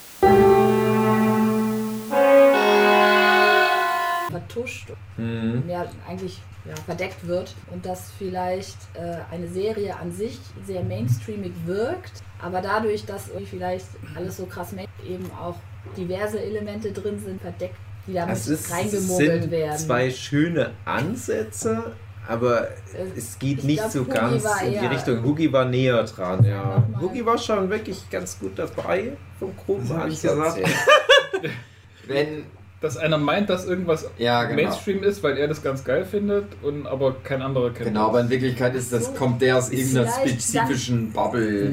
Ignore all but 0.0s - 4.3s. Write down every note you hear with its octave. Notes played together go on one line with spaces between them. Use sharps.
B2 A3 G4
B3 C#4 C5
G#3 B3 F#4 A5 A#5
F4 B5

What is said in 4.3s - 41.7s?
vertuscht, Hm. ja eigentlich ja, verdeckt wird und dass vielleicht äh, eine Serie an sich sehr mainstreamig wirkt, aber dadurch, dass vielleicht alles so krass eben auch diverse Elemente drin sind, verdeckt, die damit Es, ist, es reingemogelt sind werden. zwei schöne Ansätze, aber es geht ich nicht glaub, so Hugi ganz in die Richtung. Hugi war näher dran, ja. Hugi war schon wirklich ganz gut dabei vom groben Ansatz. Wenn, Dass einer meint, dass irgendwas ja genau. Mainstream ist, weil er das ganz geil findet und aber kein anderer kennt. Genau, aber in Wirklichkeit ist das, kommt der aus irgendeiner spezifischen Bubble.